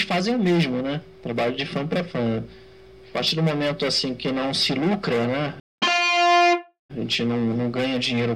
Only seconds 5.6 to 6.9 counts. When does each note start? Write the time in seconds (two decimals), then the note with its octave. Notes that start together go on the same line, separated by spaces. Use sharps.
5.83 F4 F5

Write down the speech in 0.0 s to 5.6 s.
fazem o mesmo, né? Trabalho de fã para fã. A partir do momento, assim, que não se lucra, né?